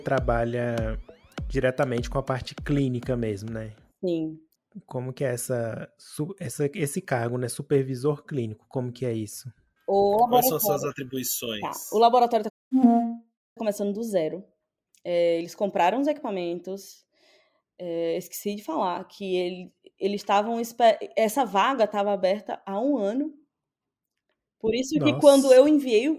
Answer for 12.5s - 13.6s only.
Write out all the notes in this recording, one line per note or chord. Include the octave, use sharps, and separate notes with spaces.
C4
A#3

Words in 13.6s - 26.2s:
começando do zero. É, eles compraram os equipamentos. É, esqueci de falar que ele, eles estavam. Essa vaga estava aberta há um ano. Por isso Nossa. que quando eu enviei o